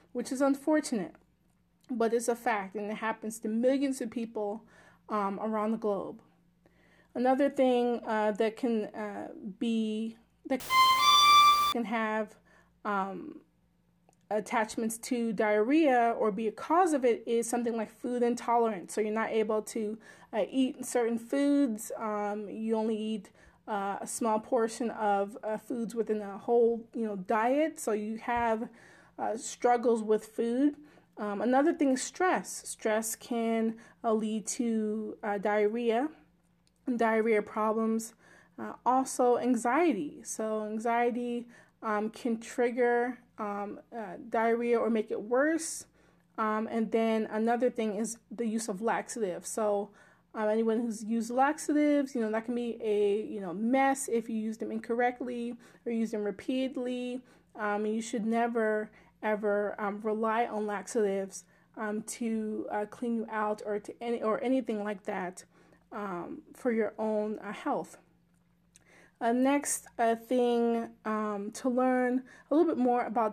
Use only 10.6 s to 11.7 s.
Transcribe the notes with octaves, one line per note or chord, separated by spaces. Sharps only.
C6
D6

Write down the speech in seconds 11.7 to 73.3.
can have um, attachments to diarrhea or be a cause of it is something like food intolerance. So you're not able to uh, eat certain foods. Um, you only eat uh, a small portion of uh, foods within a whole you know diet. So you have uh, struggles with food. Um, another thing is stress. Stress can uh, lead to uh, diarrhea, diarrhea problems. Uh, also, anxiety. So, anxiety um, can trigger um, uh, diarrhea or make it worse. Um, and then another thing is the use of laxatives. So, um, anyone who's used laxatives, you know, that can be a you know mess if you use them incorrectly or use them repeatedly. Um, you should never ever um, rely on laxatives um, to uh, clean you out or to any or anything like that um, for your own uh, health. Uh, next uh, thing um, to learn a little bit more about